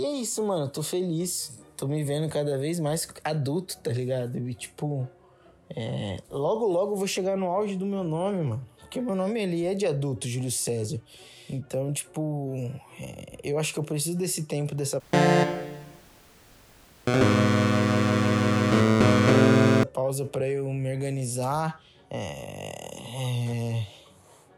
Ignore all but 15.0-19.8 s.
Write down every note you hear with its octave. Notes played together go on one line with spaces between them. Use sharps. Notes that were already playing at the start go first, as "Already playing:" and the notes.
D3 F3
B2
C3
G#2 B2
A2
G#2 B2
A2 C3